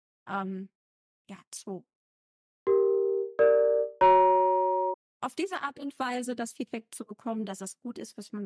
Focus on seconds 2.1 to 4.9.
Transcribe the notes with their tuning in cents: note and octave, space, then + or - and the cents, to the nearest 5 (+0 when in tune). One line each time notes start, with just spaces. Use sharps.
G4 +0 A#4 +0
G4 +0 A#4 -20 D5 +0
F#4 +0 C#5 +0 A#5 +20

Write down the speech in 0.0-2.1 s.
ähm, ja, so